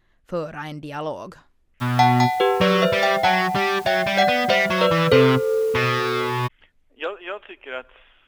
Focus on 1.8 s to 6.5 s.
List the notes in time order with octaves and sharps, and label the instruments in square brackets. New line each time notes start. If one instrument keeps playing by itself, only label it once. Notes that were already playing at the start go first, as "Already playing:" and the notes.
Already playing: [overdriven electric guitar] B2
[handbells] F#5 A5
F#5 A5
G4 B4
[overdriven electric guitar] F#3 [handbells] B4 D5
[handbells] C5 E5
[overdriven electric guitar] G3
[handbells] E5 G5
[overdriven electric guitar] F#3 [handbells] F#5 A5
[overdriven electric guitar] G3
[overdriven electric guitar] F#3 [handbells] E5 G5
[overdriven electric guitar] G3
[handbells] D5 F#5
[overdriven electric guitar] B3
[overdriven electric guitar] G3 [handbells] C5 E5
[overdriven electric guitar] F#3
[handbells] B4 D5
[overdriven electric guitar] E3
[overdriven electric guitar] C3 [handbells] A4 C5
[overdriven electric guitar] B2